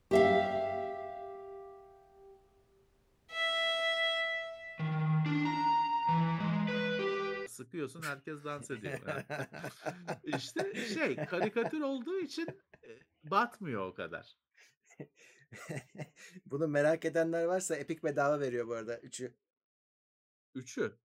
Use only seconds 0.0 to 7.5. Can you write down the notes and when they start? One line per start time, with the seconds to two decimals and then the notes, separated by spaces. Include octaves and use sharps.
0.11 G4 E5 F5
3.31 E5
4.79 D#3
5.26 D4
5.45 A#5
6.08 E3
6.40 G#3
6.68 B4
6.99 G4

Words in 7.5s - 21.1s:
Sıkıyorsun herkes dans ediyor. Yani. İşte şey karikatür olduğu için, batmıyor o kadar. Bunu merak edenler varsa Epic bedava veriyor bu arada 3'ü. 3'ü?